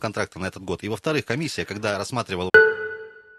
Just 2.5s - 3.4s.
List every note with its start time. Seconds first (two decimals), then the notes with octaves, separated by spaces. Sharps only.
2.54 A4 F#6